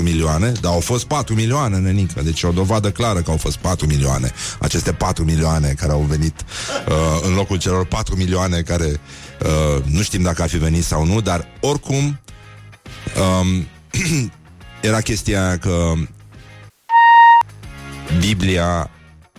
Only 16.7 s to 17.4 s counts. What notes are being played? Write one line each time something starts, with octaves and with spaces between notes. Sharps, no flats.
A#5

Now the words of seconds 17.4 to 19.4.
Biblia